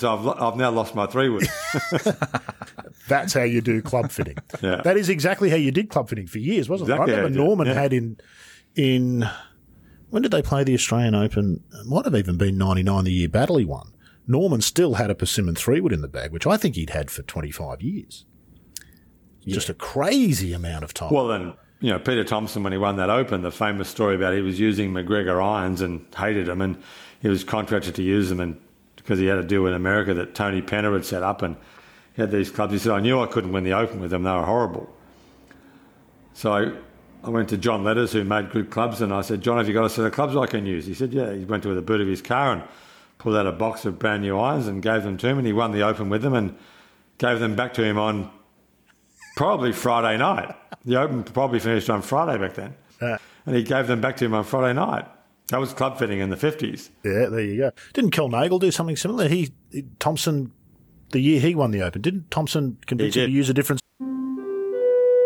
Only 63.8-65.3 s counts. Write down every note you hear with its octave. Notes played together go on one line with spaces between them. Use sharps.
C4
G4
B4